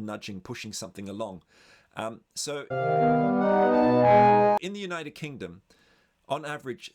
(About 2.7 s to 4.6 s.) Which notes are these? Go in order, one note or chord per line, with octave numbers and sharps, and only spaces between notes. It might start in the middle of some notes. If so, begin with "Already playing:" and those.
Already playing: C3 F5
D#3
B3
G3
D#4 F#5
B3
A5
B2
G#3 G#5
D#4